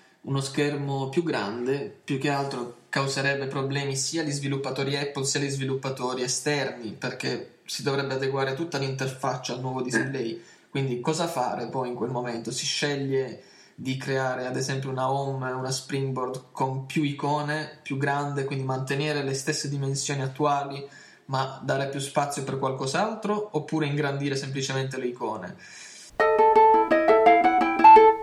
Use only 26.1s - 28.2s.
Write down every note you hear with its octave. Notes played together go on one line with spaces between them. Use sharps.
A4 D#5
A4
A4
E4
E4 D#5
A4 E5
E4 F5
E4 F#5
E4 G5
E4
A5
A4